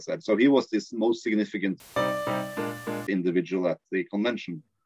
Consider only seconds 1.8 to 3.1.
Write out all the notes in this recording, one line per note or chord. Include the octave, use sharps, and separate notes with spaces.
C3 G3 C4 D#4 D5
C3 G3 C4 D#4
A#2 G#3 D4
A#2 G#3 D4